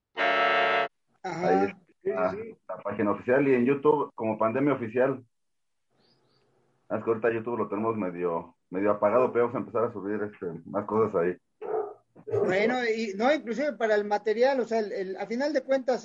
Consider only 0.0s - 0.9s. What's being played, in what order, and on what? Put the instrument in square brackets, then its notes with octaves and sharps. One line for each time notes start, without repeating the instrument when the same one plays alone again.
[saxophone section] D2 D3 F#3 A#3 E5 F5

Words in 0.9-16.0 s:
Ajá, Ahí está sí, sí. la página oficial y en YouTube como pandemia oficial. Es que ahorita YouTube lo tenemos medio, medio apagado, pero vamos a empezar a subir este, más cosas ahí. Bueno, y no, inclusive para el material, o sea, el, el, a final de cuentas,